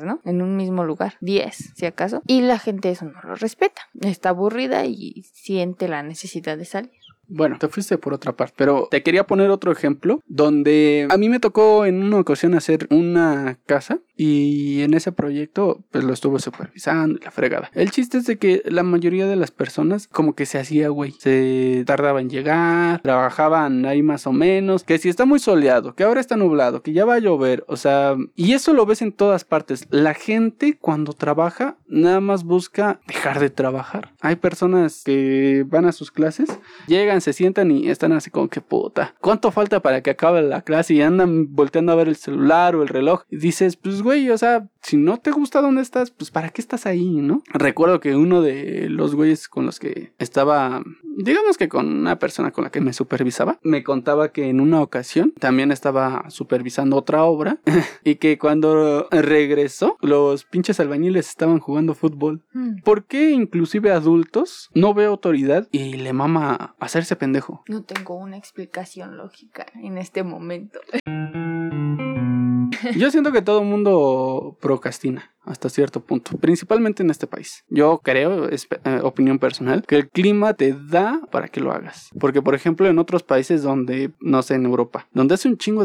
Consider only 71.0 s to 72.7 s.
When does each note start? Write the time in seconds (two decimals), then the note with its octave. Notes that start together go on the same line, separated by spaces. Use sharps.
71.07 D#3
71.34 E3
71.71 D3
71.99 C4
72.16 B2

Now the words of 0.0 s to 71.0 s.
¿no? En un mismo lugar, diez, si acaso. Y la gente eso no lo respeta. Está aburrida y siente la necesidad de salir. Bueno, te fuiste por otra parte, pero te quería poner otro ejemplo donde a mí me tocó en una ocasión hacer una casa y en ese proyecto pues lo estuve supervisando la fregada. El chiste es de que la mayoría de las personas como que se hacía güey, se tardaba en llegar, trabajaban ahí más o menos, que si está muy soleado, que ahora está nublado, que ya va a llover, o sea, y eso lo ves en todas partes. La gente cuando trabaja nada más busca dejar de trabajar. Hay personas que van a sus clases, llegan llegan, se sientan y están así como que puta. ¿Cuánto falta para que acabe la clase? Y andan volteando a ver el celular o el reloj. Y dices, pues güey, o sea, si no te gusta dónde estás, pues para qué estás ahí, ¿no? Recuerdo que uno de los güeyes con los que estaba, digamos que con una persona con la que me supervisaba, me contaba que en una ocasión también estaba supervisando otra obra y que cuando regresó, los pinches albañiles estaban jugando fútbol. Mm. ¿Por qué inclusive adultos no ve autoridad y le mama hacerse pendejo? No tengo una explicación lógica en este momento.